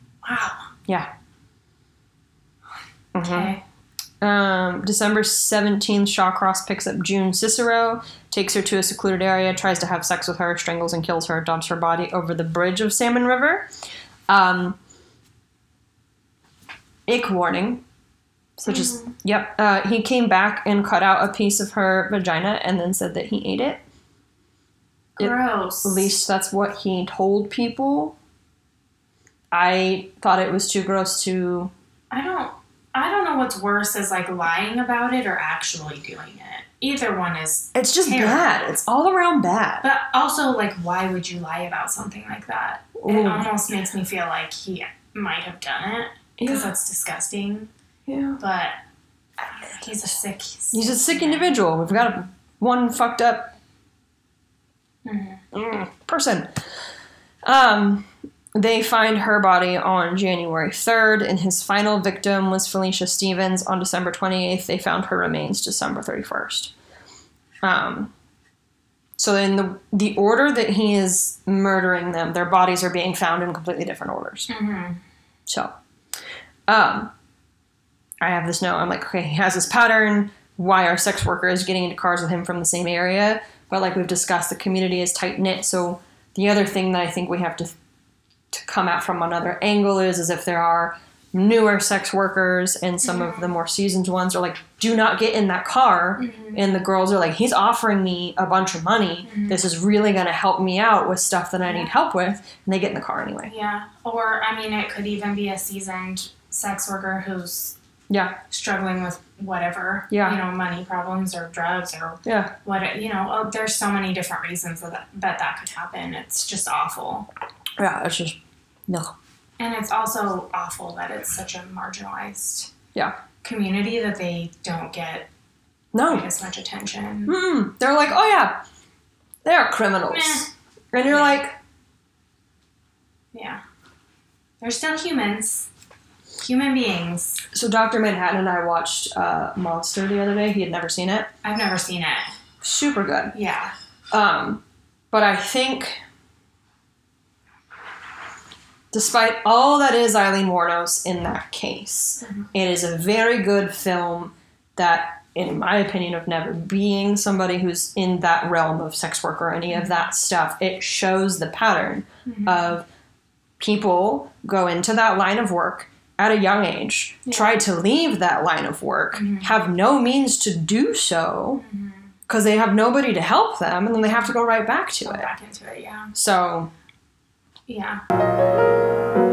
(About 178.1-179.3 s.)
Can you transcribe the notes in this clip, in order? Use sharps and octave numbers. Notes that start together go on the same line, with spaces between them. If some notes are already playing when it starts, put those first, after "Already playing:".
Already playing: B1 A#2 F#3 A#3
D#5
C#5
G#4
A#4
F#3 A#3 B4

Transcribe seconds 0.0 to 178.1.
Wow. Yeah. hmm Okay. Um, December 17th, Shawcross picks up June Cicero, takes her to a secluded area, tries to have sex with her, strangles and kills her, dumps her body over the bridge of Salmon River. Um, ick warning. So just, yep. Uh, he came back and cut out a piece of her vagina and then said that he ate it. It- Gross. At least that's what he told people. I thought it was too gross to. I don't. I don't know what's worse is like lying about it or actually doing it. Either one is. It's just Terrible. bad. It's all around bad. But also, like, why would you lie about something like that? It almost makes me feel like he might have done it because Yeah. that's disgusting. Yeah. But I don't know, he's a sick. He's a sick individual. We've got a, one fucked up Mhm. mm, person. Um, they find her body on January 3rd, and his final victim was Felicia Stephens on December 28th. They found her remains December 31st. Um, so in the the order that he is murdering them, their bodies are being found in completely different orders. Mhm. So, um, I have this note. I'm like, okay, he has this pattern. Why are sex workers getting into cars with him from the same area? But like we've discussed, the community is tight knit. So the other thing that I think we have to to come at from another angle is, is if there are newer sex workers and some of the more seasoned ones are like, do not get in that car. Mm-hmm. And the girls are like, he's offering me a bunch of money. Mm-hmm. This is really going to help me out with stuff that I need help with. And they get in the car anyway. Yeah. Or I mean, it could even be a seasoned sex worker who's Yeah. struggling with whatever. Yeah. You know, money problems or drugs or Yeah. what. You know, oh, there's so many different reasons that, that that could happen. It's just awful. Yeah. It's just, no. And it's also awful that it's such a marginalized Yeah. community that they don't get No. as much attention. Mm, they're like, oh yeah, they are criminals. Meh. And you're Yeah. like, Yeah. They're still humans. Human beings. so Dr. Manhattan and I watched uh, Monster the other day. He had never seen it. I've never seen it. Super good. Yeah. Um, but I think, despite all that is Aileen Wuornos in that case, Mhm. it is a very good film that, in my opinion, of never being somebody who's in that realm of sex work or any of that stuff, it shows the pattern Mhm. of people go into that line of work at a young age, Yeah. try to leave that line of work, Mhm. have no means to do so because they have nobody to help them, and then they have to go right back to Go it. back into it, yeah. So, Yeah.